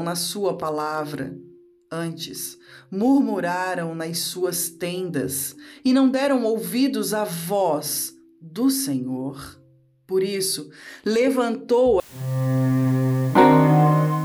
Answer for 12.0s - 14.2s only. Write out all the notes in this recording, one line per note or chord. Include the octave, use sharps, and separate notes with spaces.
C3
D#3 C4 D4 F#4 A#4 F#5 C6